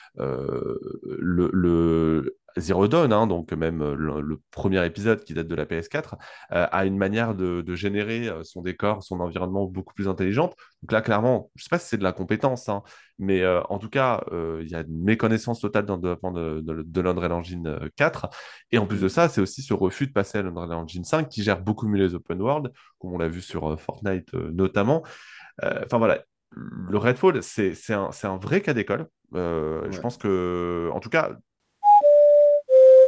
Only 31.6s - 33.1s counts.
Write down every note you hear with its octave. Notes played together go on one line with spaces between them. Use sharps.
G#5
D5
C5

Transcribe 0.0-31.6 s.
le, Zero Dawn, hein, donc même euh, le, premier épisode qui date de la PS4, euh, a une manière de, générer euh, son décor, son environnement beaucoup plus intelligente. Donc là, clairement, je ne sais pas si c'est de la compétence, hein, mais en tout cas, il y a une méconnaissance totale dans le développement de, de, l'Unreal Engine 4. Et en plus de ça, c'est aussi ce refus de passer à l'Unreal Engine 5 qui gère beaucoup mieux les open world, comme on l'a vu sur Fortnite notamment. Enfin voilà, le Redfall, c'est un, un, vrai cas d'école. Je pense que, en tout cas,